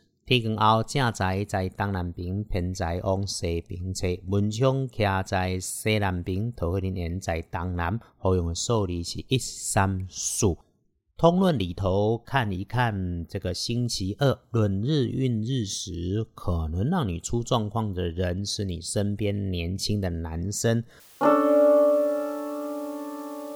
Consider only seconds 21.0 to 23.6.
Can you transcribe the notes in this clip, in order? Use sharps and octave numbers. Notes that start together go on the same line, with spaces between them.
C#4 D4 A4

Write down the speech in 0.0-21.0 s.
天光后，正在在东南边，偏在往西边侧。文昌徛在西南边，桃花人缘在东南。好用的数字是一、三、四。通论里头看一看，这个星期二论日运日时，可能让你出状况的人是你身边年轻的男生，